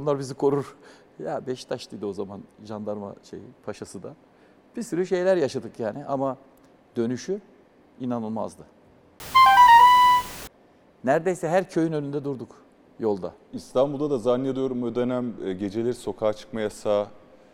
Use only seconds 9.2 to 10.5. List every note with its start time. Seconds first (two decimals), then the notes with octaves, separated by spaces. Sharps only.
9.35 C6
9.46 G5
9.57 B5
9.68 A#5
9.79 B5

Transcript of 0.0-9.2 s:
onlar bizi korur. Ya Beşiktaşlıydı o zaman jandarma şey paşası da. Bir sürü şeyler yaşadık yani ama dönüşü inanılmazdı.